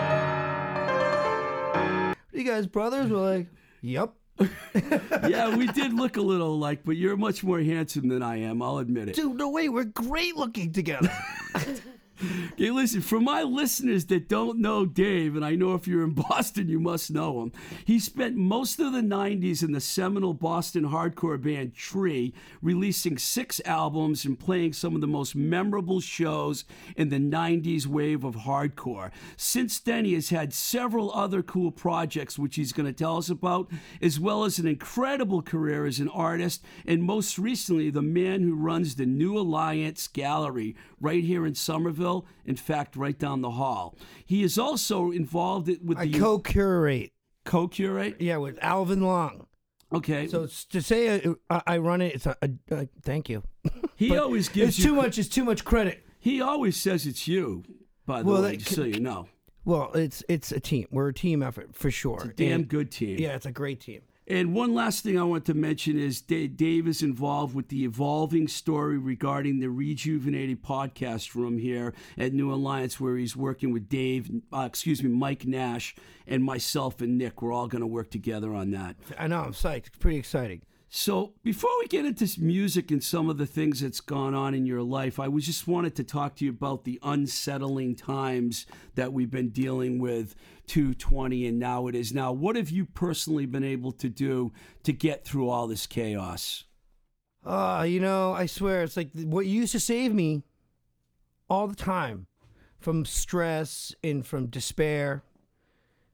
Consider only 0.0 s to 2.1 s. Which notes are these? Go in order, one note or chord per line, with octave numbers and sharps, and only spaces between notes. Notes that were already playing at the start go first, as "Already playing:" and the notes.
Already playing: F#1 F#2 D3 D5 D#5
D#5
D5
C5
D5
D5
A4
F#2 D#3 F#3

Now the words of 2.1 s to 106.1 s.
"Are you guys brothers?" We're like, "Yep." Yeah, we did look a little alike, but you're much more handsome than I am. I'll admit it. Dude, no way, we're great looking together. Okay, listen, for my listeners that don't know Dave, and I know if you're in Boston, you must know him, he spent most of the 90s in the seminal Boston hardcore band Tree, releasing six albums and playing some of the most memorable shows in the 90s wave of hardcore. Since then, he has had several other cool projects, which he's going to tell us about, as well as an incredible career as an artist, and most recently, the man who runs the New Alliance Gallery right here in Somerville In fact, right down the hall. He is also involved with I the co-curate. co-curate. Yeah, with Alvin Long. Okay, So to say uh, I, I run it. It's a, a, a thank you. he always gives It's you too much. It's too much credit. He always says it's you. By the Well, way, that just so you know, Well, it's it's a team. We're a team effort for sure. A damn And- good team. Yeah, it's a great team. And one last thing I want to mention is Dave is involved with the evolving story regarding the rejuvenated podcast room here at New Alliance, where he's working with Dave, uh, excuse me, Mike Nash, and myself and Nick. We're all going to work together on that. I know. I'm psyched. It's pretty exciting. So before we get into music and some of the things that's gone on in your life, I was just wanted to talk to you about the unsettling times that we've been dealing with 220 and now it is now. What have you personally been able to do to get through all this chaos? Uh, you know, I swear, it's like what used to save me all the time from stress and from despair